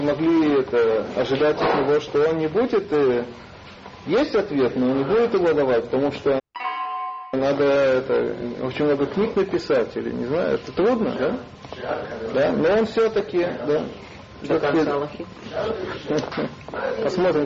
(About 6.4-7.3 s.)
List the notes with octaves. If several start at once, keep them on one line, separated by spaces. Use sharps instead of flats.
F#5 B5 C6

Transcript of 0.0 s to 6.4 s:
могли это, ожидать от него, что он не будет э, есть ответ, но не будет его давать, потому что